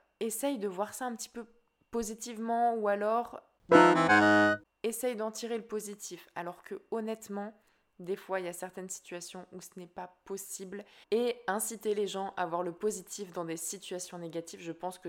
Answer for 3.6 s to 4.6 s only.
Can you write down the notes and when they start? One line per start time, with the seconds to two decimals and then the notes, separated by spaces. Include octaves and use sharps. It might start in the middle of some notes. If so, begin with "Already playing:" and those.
3.72 F3 D#4 B4 E5
3.95 E3 C4
4.09 G#2 C5 F#5 G#5
4.21 D#5 F#6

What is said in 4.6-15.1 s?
essaye d'en tirer le positif. Alors que honnêtement, des fois, il y a certaines situations où ce n'est pas possible. Et inciter les gens à voir le positif dans des situations négatives, je pense que